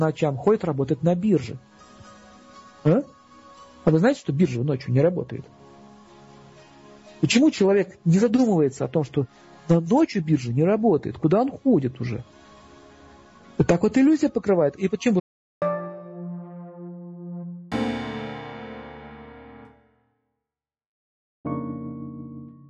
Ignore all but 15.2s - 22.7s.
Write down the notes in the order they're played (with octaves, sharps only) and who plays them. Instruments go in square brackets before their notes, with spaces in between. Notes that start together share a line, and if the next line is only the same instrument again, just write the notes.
[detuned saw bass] F3 [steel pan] D5
[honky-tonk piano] D2 A#2 D3 C4
[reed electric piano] F2 C#3 A#3 D4 D#4 C#6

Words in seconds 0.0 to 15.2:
ночам ходит работать на бирже. А? а вы знаете, что биржа ночью не работает? Почему человек не задумывается о том, что на ночью биржа не работает? Куда он ходит уже? Вот так вот иллюзия покрывает. И почему?